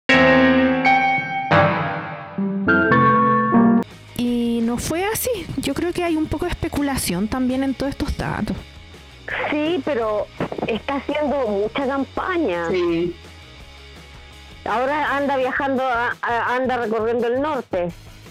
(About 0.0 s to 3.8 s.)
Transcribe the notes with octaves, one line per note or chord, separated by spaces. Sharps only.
E2 C4 A#4 C#5 E5
G5 C#7
G2 D#3 E3
G3
F2 C4 E4 A4 F6 G6
C3 A3 B4 C#6 A6
G3 A#3 F4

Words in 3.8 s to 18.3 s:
y no fue así. Yo creo que hay un poco de especulación también en todos estos datos. Sí, pero está haciendo mucha campaña. Sí, Ahora anda viajando, a- a- anda recorriendo el norte.